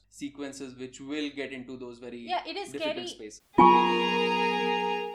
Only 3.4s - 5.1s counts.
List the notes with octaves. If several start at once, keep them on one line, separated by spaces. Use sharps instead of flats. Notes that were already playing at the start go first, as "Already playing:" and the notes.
F#3 B3 F4 G#4 A#4 G#5 A#5 C#6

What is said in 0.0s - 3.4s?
sequences which will get into those very yeah it is scary spaces.